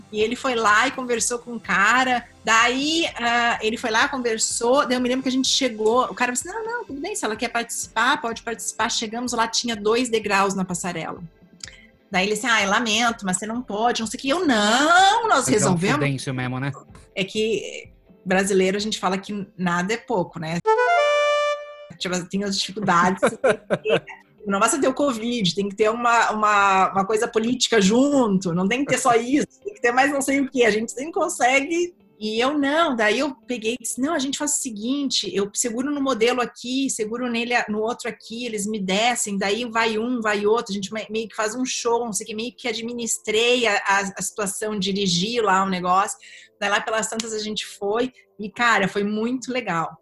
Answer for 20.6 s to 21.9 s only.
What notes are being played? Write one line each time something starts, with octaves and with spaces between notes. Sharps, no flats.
A4
B4
F5
D5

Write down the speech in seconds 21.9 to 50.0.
Tipo, tem as dificuldades. Não basta ter o Covid, tem que ter uma, uma, uma coisa política junto, não tem que ter só isso, tem que ter mais não sei o que. A gente sempre consegue e eu não, daí eu peguei e disse, não, a gente faz o seguinte, eu seguro no modelo aqui, seguro nele no outro aqui, eles me descem, daí vai um, vai outro, a gente meio que faz um show, não sei o que, meio que administrei a, a, a situação, dirigi lá o negócio, daí lá pelas tantas a gente foi, e cara, foi muito legal.